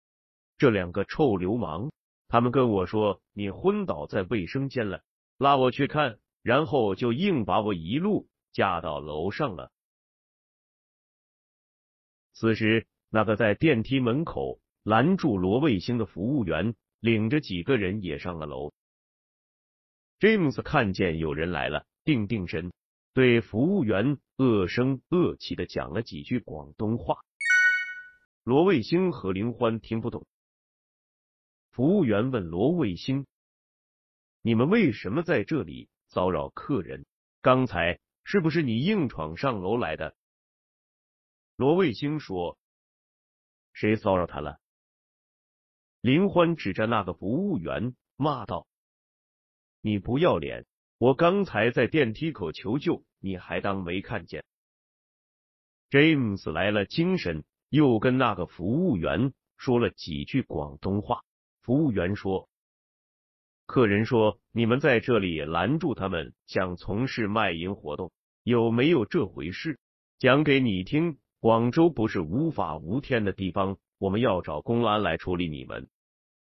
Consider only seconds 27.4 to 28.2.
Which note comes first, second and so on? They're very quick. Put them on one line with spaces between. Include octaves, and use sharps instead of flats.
C#7 A#6 F#6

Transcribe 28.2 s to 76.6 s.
罗卫星和林欢听不懂。服务员问罗卫星：“你们为什么在这里骚扰客人？刚才是不是你硬闯上楼来的？”罗卫星说：“谁骚扰他了？”林欢指着那个服务员骂道：“你不要脸！我刚才在电梯口求救，你还当没看见？”James 来了精神，又跟那个服务员说了几句广东话。服务员说：“客人说你们在这里拦住他们，想从事卖淫活动，有没有这回事？讲给你听。广州不是无法无天的地方，我们要找公安来处理你们。”